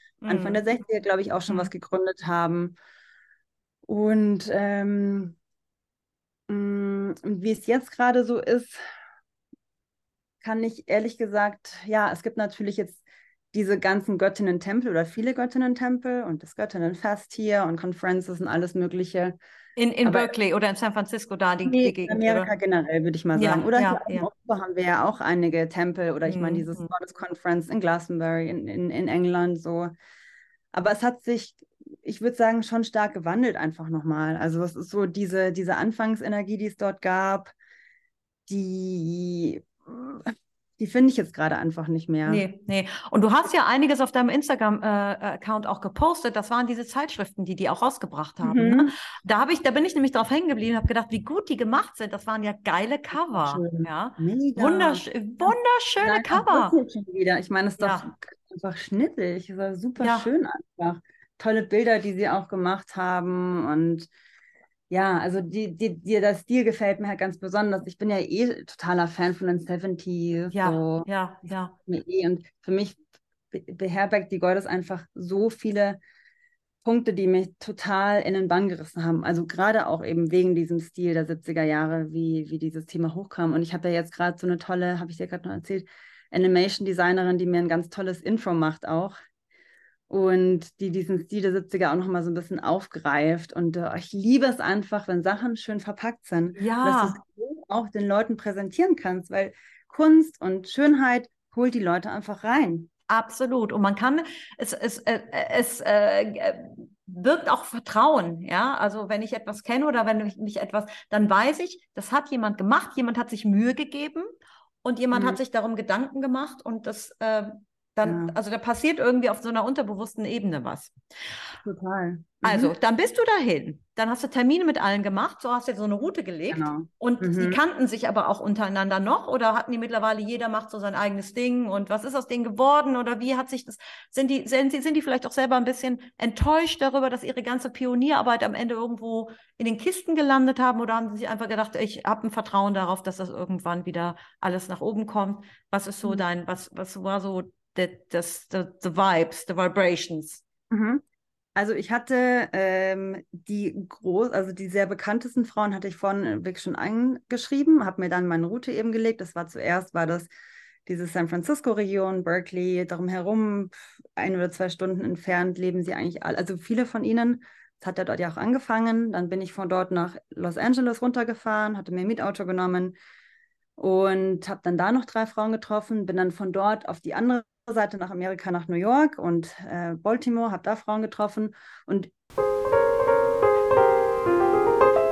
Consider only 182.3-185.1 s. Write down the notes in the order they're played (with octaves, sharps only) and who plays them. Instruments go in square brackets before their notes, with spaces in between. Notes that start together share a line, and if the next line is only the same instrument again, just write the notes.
[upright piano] G#4 C5
C5
A#4 C#5
C5
A#4 C#5
G#4 C5
C5
G4 A#4
F4
G4
G#4
A#4
G#4 C5
E5